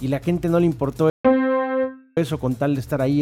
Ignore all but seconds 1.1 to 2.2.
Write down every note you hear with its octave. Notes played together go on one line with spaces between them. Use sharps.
C4